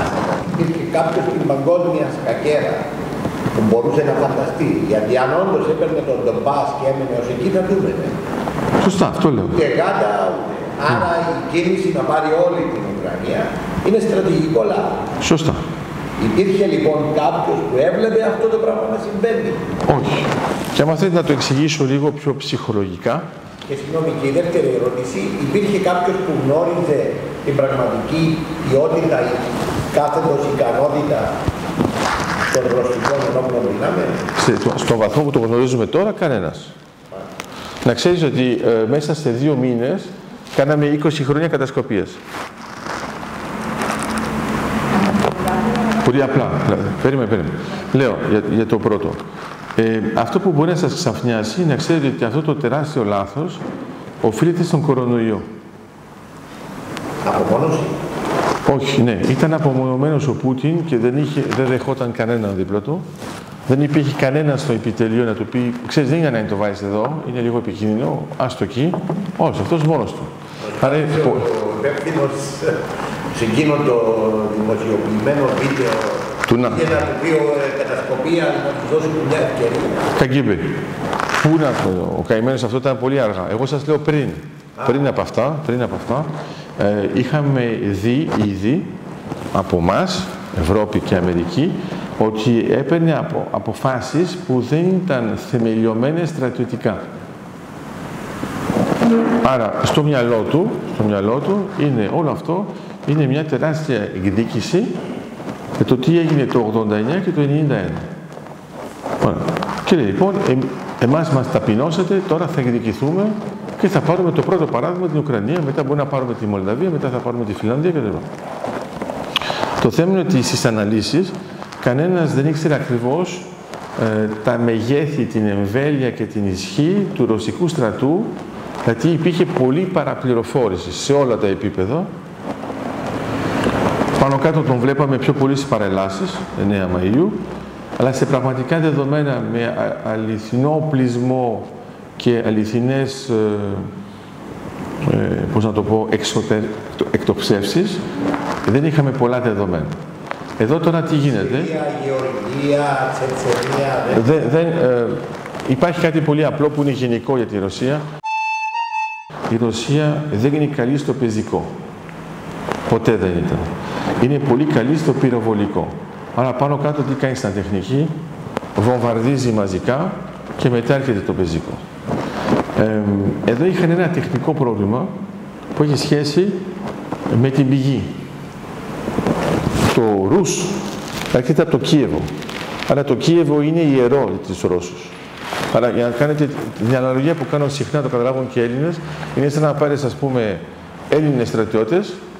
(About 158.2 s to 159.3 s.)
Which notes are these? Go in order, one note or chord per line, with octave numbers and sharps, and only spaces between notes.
A5
A#5
A5